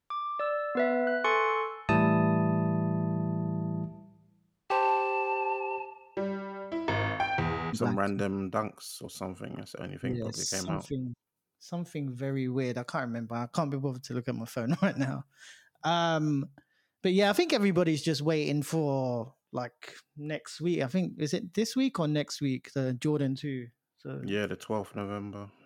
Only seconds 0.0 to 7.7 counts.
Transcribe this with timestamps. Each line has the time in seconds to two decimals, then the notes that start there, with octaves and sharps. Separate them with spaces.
0.10 D6
0.39 D5 E6
0.75 B3 B4 E5
1.07 F#6
1.24 A4 G#5 C6 C#6 A6 C#7
1.47 E6
1.89 A2 E3 G3 E4 A5 D#6
4.70 G4 C5 A5
6.17 G3
6.72 E4
6.88 G#1
7.20 G5
7.38 E2